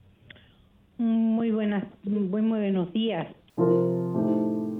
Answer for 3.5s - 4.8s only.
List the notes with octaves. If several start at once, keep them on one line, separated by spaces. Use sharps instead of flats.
C3 F3 C4 F4 A#4
A2 A3 D#4 G4 C5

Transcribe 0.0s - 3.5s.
Muy buenas, muy, muy buenos días.